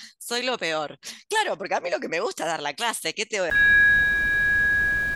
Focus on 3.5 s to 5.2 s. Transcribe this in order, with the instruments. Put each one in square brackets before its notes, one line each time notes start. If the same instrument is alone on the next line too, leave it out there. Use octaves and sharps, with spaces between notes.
[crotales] G#6 D7